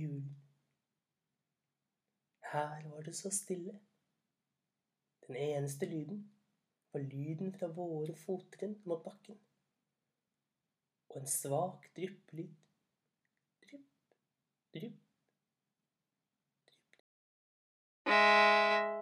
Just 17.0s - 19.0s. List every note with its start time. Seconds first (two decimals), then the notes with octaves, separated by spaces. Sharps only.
18.07 G#3 E5